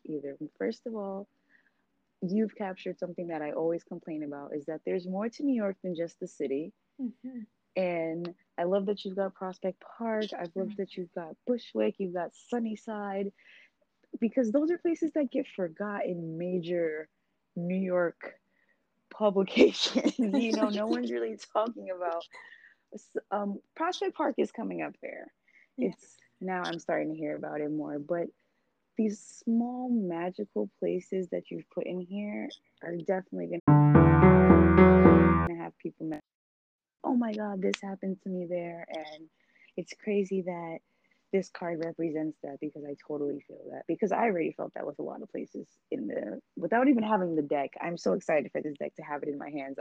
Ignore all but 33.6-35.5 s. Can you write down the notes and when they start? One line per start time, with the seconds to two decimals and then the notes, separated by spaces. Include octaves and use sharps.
33.68 D3
33.95 E2
34.22 F#3
34.50 E2
34.77 F#3
35.05 E2